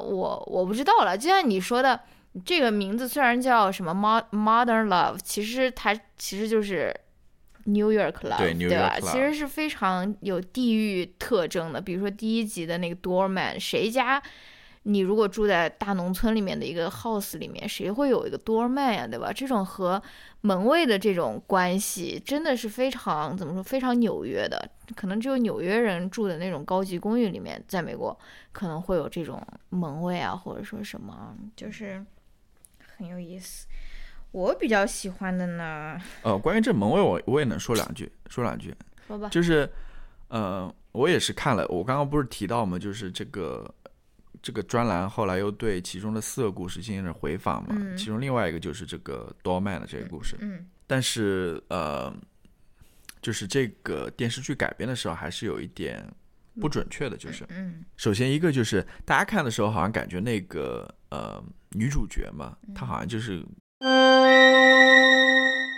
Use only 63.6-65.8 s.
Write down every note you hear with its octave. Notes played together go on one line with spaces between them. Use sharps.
C4 G6
A#6 B6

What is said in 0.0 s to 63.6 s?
我我不知道了。就像你说的，这个名字虽然叫什么 Modern Love，其实它其实就是。New York Love，对吧？其实是非常有地域特征的。比如说第一集的那个 Doorman，谁家 你如果住在大农村里面的一个 house 里面，谁会有一个 doorman 呀，对吧？这种和门卫的这种关系真的是非常怎么说？非常纽约的，可能只有纽约人住的那种高级公寓里面，在美国可能会有这种门卫啊，或者说什么，就是很有意思。我比较喜欢的呢， 呃，关于这门卫，我我也能说两句，说两句，说吧，就是，呃，我也是看了，我刚刚不是提到嘛，就是这个。这个专栏后来又对其中的四个故事进行了回访嘛，其中另外一个就是这个 Doorman 的这个故事。嗯，但是呃，就是这个电视剧改编的时候还是有一点不准确的，就是，嗯，首先一个就是大家看的时候好像感觉那个呃女主角嘛，她好像就是